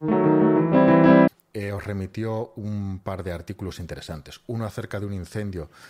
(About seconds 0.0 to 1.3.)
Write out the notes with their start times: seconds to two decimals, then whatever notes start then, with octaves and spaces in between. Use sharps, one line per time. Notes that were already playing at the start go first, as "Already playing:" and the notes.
Already playing: D#3
0.08 F#3 A3
0.24 D#3
0.40 F#3 A3
0.56 E3
0.72 G3 C4 E4
0.88 E3
1.04 G3 C4 E4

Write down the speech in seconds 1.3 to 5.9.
eh, os remitió un par de artículos interesantes. Uno acerca de un incendio